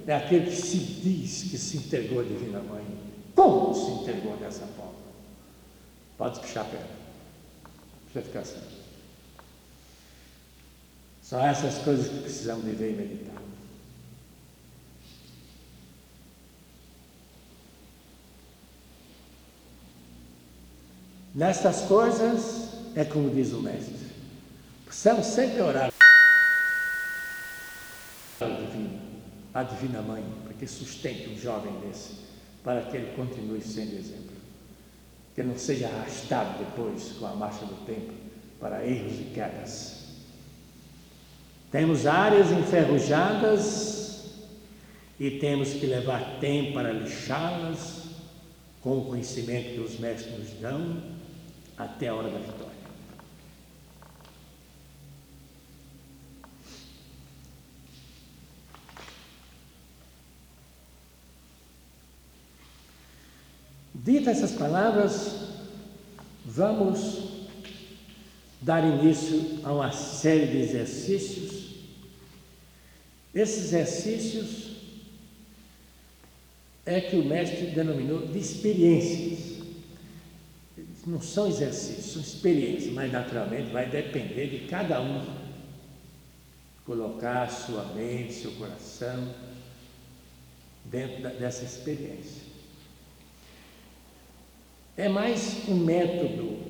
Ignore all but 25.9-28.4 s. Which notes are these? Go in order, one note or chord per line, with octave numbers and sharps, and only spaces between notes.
F#6 A#6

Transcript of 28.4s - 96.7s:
ao Divino, à Divina Mãe, para que sustente um jovem desse, para que ele continue sendo exemplo, que não seja arrastado depois com a marcha do tempo para erros e quedas. Temos áreas enferrujadas e temos que levar tempo para lixá-las com o conhecimento que os mestres nos dão até a hora da vitória. Ditas essas palavras, vamos dar início a uma série de exercícios. Esses exercícios é que o mestre denominou de experiências. Não são exercícios, são experiências, mas naturalmente vai depender de cada um colocar sua mente, seu coração dentro dessa experiência. É mais um método